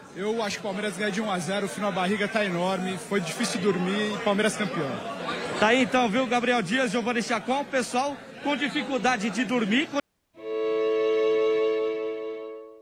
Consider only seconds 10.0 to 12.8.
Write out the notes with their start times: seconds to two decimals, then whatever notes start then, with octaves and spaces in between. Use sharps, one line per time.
10.39 E4 A4 C#5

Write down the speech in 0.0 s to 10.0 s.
Eu acho que o Palmeiras ganha de 1 a 0 o frio na barriga tá enorme, foi difícil dormir e Palmeiras campeão. Tá aí então, viu, Gabriel Dias, Giovanni Chacon, o pessoal com dificuldade de dormir, com